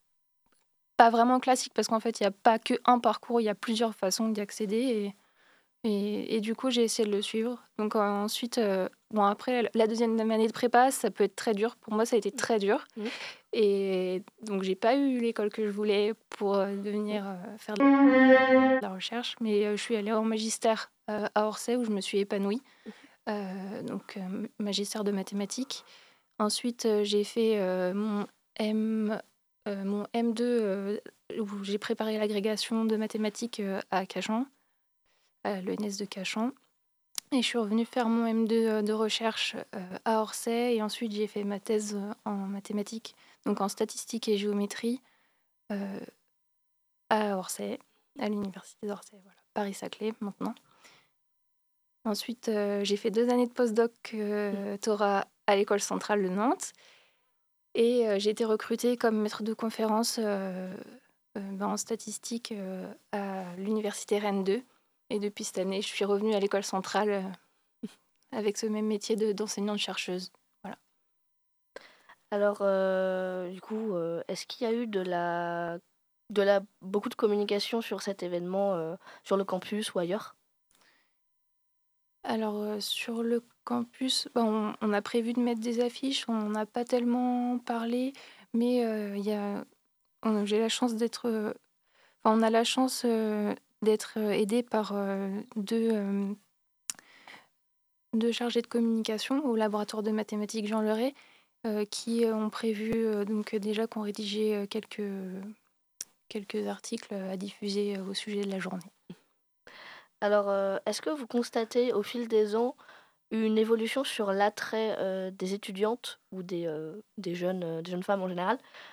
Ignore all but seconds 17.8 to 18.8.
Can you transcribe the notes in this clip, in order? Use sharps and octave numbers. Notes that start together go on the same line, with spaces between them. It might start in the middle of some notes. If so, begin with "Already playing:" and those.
Already playing: C#4
C4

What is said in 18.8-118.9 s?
la recherche, mais euh, je suis allée en magistère à Orsay où je me suis épanouie. donc, magistère de mathématiques. Ensuite, j'ai fait mon, M, mon M2 où j'ai préparé l'agrégation de mathématiques à Cachan, à l'ENS de Cachan. Et je suis revenue faire mon M2 de recherche à Orsay. Et ensuite, j'ai fait ma thèse en mathématiques donc en statistique et géométrie euh, à Orsay, à l'université d'Orsay, voilà, Paris-Saclay maintenant. Ensuite, euh, j'ai fait deux années de postdoc euh, Torah à l'école centrale de Nantes. Et j'ai été recrutée comme maître de conférence ben, en statistique à l'université Rennes 2. Et depuis cette année, je suis revenue à l'école centrale avec ce même métier d'enseignante-chercheuse. Alors, euh, du coup, euh, est-ce qu'il y a eu de la, de la, beaucoup de communication sur cet événement euh, sur le campus ou ailleurs? Alors, sur le campus, on, a prévu de mettre des affiches, on n'a pas tellement parlé, mais il y a, j'ai la chance d'être, on a la chance d'être aidé par deux, deux chargés de communication au laboratoire de mathématiques Jean Leray euh, qui ont prévu euh, donc déjà qu'on rédigeait euh, quelques, articles à diffuser au sujet de la journée. Alors, est-ce que vous constatez au fil des ans une évolution sur l'attrait des étudiantes ou des, des, jeunes, des jeunes femmes en général